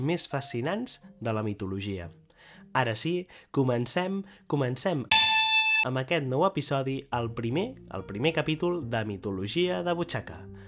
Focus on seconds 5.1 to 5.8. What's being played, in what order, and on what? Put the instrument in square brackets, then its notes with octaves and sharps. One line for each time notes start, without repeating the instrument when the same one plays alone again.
[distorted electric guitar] A5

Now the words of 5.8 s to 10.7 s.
amb aquest nou episodi, el primer, el primer capítol de Mitologia de Butxaca.